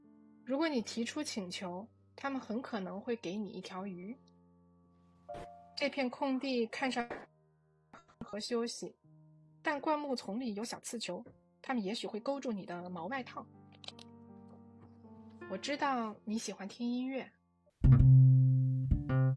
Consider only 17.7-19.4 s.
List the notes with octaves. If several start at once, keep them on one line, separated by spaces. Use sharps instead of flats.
C3
A#2
C3
D3
C3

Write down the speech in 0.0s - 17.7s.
如果你提出请求，他们很可能会给你一条鱼。这片空地看上和休息，但灌木丛里有小刺球，它们也许会勾住你的毛外套。我知道你喜欢听音乐。